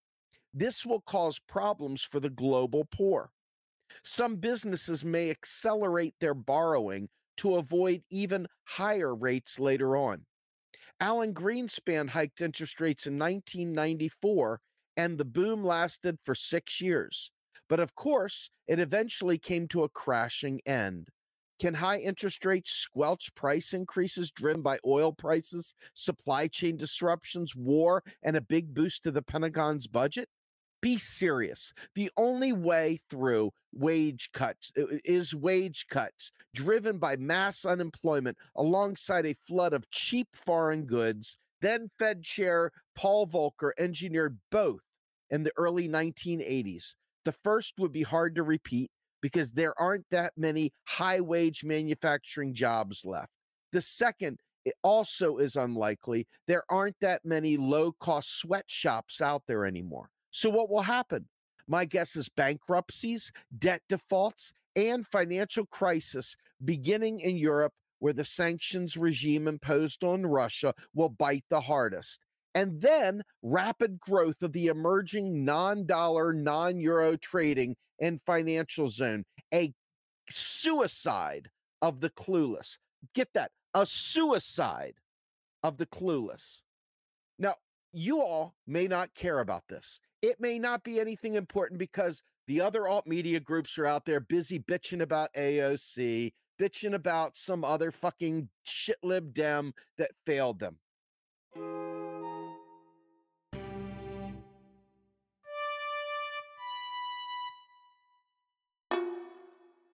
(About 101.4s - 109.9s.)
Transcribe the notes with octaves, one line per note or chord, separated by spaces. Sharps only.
E3 G#4 C5 G#5
A#5
C2 A2 C#3 G3 G4
D5
B5
F4 F#4